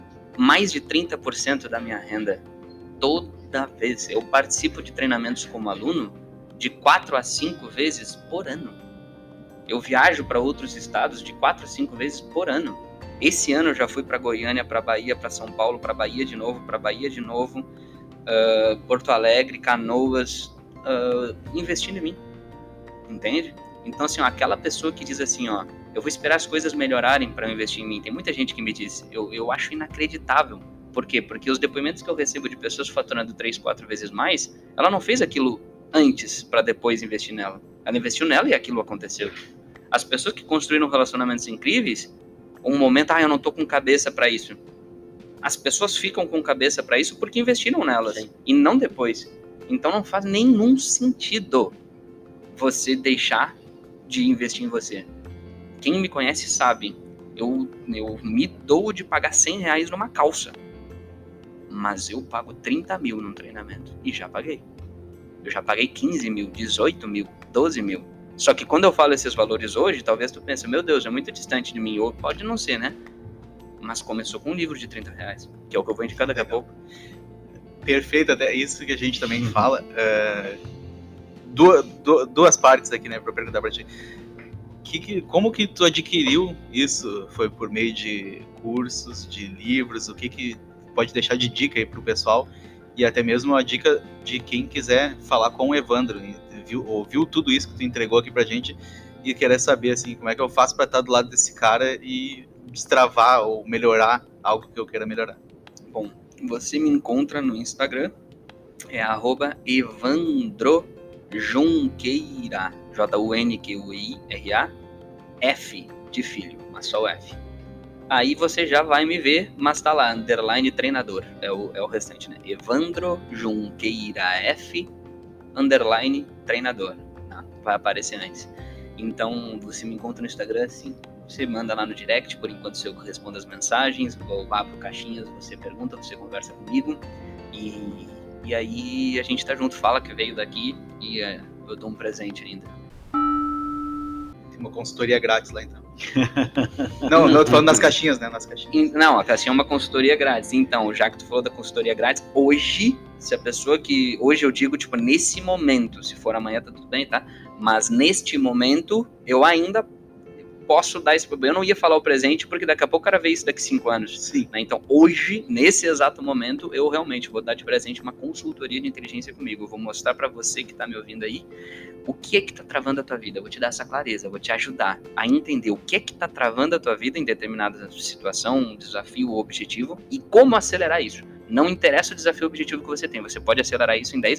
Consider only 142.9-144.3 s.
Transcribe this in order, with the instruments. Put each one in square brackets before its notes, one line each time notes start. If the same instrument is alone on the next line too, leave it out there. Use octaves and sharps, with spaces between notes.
[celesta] D4 E6